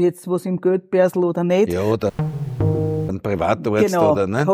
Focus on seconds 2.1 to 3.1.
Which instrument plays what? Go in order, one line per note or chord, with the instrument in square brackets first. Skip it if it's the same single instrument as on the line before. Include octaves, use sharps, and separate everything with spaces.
[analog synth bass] D#3
C#3
B2
[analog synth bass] G#2 [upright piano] D#3
[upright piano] D#3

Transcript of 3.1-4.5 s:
ein Privatarzt genau, oder, ne?